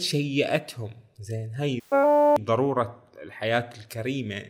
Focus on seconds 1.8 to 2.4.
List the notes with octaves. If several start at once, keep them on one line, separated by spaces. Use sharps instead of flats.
C#4
D4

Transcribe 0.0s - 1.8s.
شيئتهم. زين هي